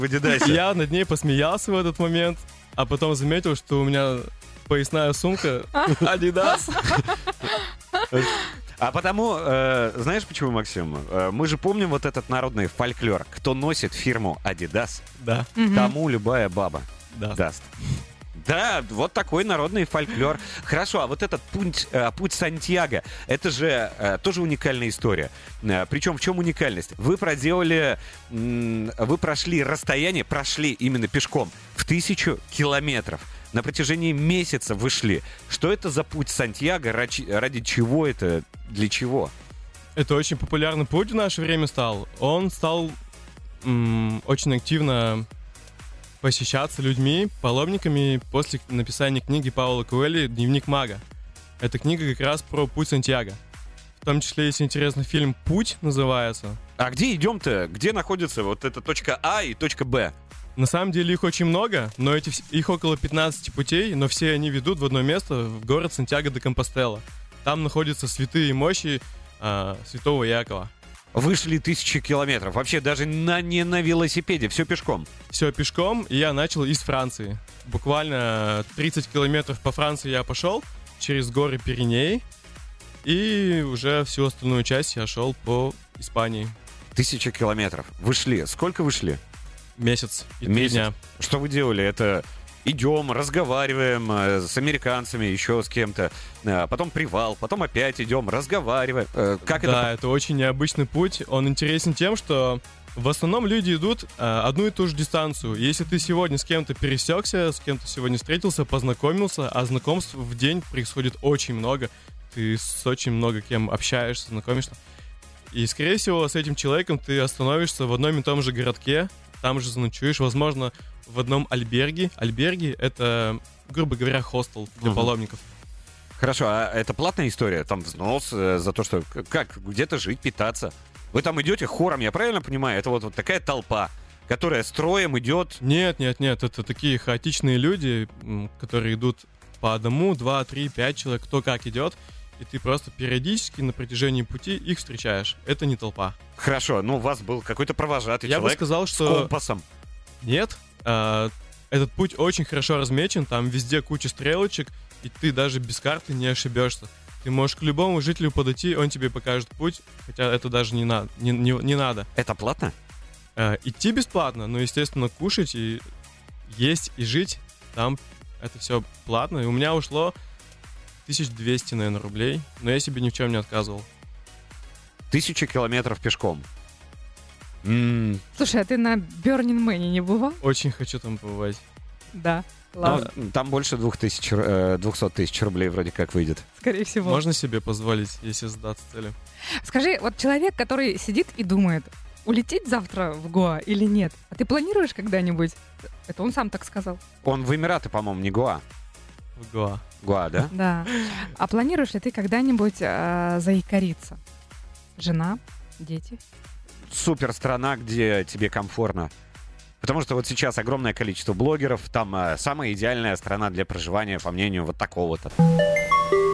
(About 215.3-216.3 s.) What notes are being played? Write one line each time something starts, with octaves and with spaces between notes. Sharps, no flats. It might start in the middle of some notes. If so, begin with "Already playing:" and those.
E3
D5
C7
C#6
G4